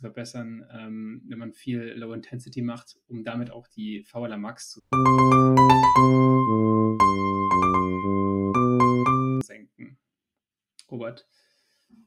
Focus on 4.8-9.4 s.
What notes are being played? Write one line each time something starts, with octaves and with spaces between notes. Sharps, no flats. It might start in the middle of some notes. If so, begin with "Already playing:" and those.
C3 D6
C6
C6
D6
B5
A5
B5
C3 C6
A2
G2 C6
F#2 C6
D6
C6
G2
B2 D6
C6
C3 D6